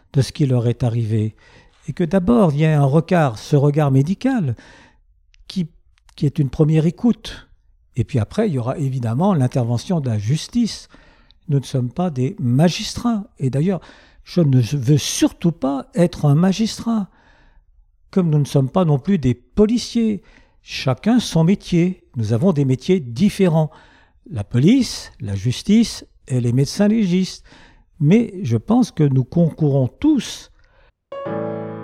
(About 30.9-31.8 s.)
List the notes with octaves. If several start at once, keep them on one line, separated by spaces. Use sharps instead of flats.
C#5
A2 E3 G3 C#4 D5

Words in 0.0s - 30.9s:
de ce qui leur est arrivé. Et que d'abord il y a un regard, ce regard médical, qui, qui est une première écoute, et puis après, il y aura évidemment l'intervention de la justice. Nous ne sommes pas des magistrats. Et d'ailleurs, je ne veux surtout pas être un magistrat. Comme nous ne sommes pas non plus des policiers. Chacun son métier. Nous avons des métiers différents. La police, la justice et les médecins légistes. Mais je pense que nous concourons tous